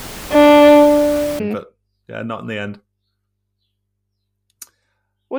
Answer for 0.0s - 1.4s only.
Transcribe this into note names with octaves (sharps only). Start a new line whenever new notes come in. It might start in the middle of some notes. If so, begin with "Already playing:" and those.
D4